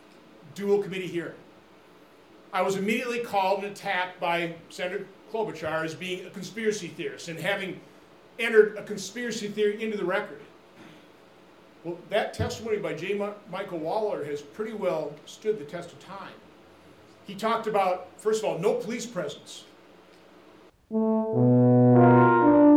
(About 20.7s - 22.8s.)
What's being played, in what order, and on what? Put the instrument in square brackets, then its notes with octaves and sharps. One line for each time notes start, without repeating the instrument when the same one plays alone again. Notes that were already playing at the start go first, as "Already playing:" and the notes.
[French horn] A3
B2
[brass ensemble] F4 A#4
[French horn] D4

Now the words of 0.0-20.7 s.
dual committee hearing. I was immediately called and attacked by Senator Klobuchar as being a conspiracy theorist and having entered a conspiracy theory into the record. Well, that testimony by J. Michael Waller has pretty well stood the test of time. He talked about, first of all, no police presence